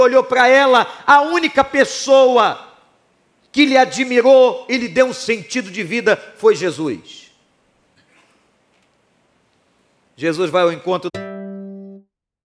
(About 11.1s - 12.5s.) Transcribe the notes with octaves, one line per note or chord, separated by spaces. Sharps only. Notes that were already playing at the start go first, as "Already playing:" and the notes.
G3 E5